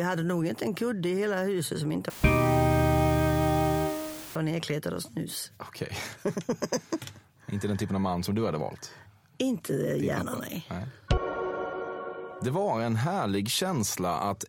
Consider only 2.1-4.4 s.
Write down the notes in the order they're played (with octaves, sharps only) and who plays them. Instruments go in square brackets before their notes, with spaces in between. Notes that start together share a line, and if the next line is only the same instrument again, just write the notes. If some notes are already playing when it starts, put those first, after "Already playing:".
[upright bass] D#2 [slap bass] B2 [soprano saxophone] D#4 [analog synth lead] G4